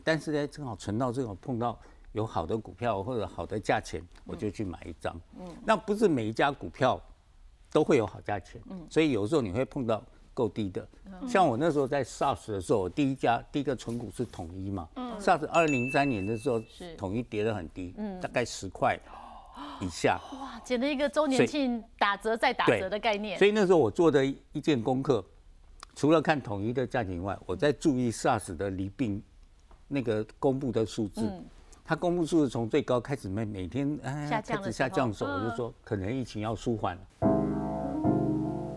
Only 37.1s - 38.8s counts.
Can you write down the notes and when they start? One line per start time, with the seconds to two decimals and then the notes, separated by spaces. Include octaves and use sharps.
37.22 C2 C3 D#3 G#3
37.83 C#4
37.94 D#4
38.04 C2 C3 D#3 G#3 F4
38.25 D#4
38.45 F4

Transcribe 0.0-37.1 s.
但是呢，正好存到这种碰到有好的股票或者好的价钱，我就去买一张。嗯，那不是每一家股票都会有好价钱，嗯所以有时候你会碰到够低的。像我那时候在 SARS 的时候，我第一家第一个存股是统一嘛。SARS 二零零三年的时候是，统一跌得很低，大概十块 以下。哇，捡了一个周年庆打折再打折的概念所。以那时候我做的一件功课，除了看统一的价钱以外，我在注意 SARS 的离病 那个公布的数字。它公布数字从最高开始每每天哎下降开始下降的时候，嗯我就说可能疫情要舒缓了。